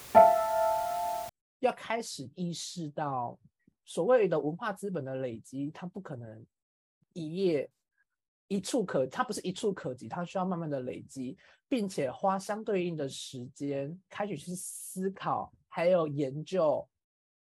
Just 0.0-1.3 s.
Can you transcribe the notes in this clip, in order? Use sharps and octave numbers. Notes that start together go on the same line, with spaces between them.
E5 F5 A5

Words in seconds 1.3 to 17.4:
要开始意识到所谓的文化资本的累积，它不可能一夜。一触可，它不是一触可及，它需要慢慢的累积，并且花相对应的时间开始去思考，还有研究